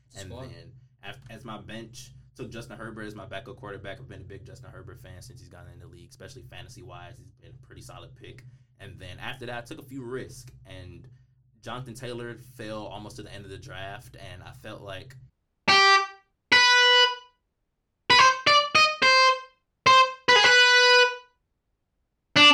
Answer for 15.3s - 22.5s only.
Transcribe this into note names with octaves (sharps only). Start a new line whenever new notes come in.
G4
B4
B4
C5
D5
D#5
C5
C5
B4
G#4
B4
D4